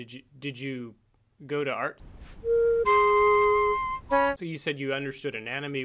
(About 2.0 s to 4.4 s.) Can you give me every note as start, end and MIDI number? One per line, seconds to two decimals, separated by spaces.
2.44 2.83 70
2.86 3.72 68
2.86 3.95 84
4.11 4.30 61
4.11 4.25 83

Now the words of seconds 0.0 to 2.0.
Did you did you go to art?